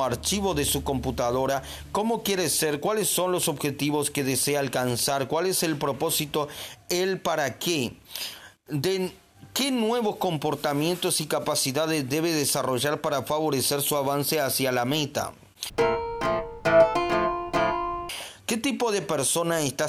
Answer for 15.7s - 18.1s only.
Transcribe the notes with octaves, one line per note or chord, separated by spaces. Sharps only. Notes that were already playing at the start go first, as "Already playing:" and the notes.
A#2 A3 A#4
A#2 F3 A3
A2 E3 A3
A4
F4
A2 F3 A3
A2 F3 A3 F4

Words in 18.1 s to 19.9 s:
¿Qué tipo de persona está